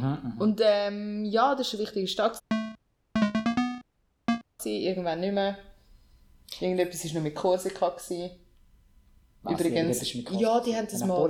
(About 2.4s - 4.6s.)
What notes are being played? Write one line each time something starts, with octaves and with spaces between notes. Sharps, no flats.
A3
A3
G#3
A3
A#3
B3
A#3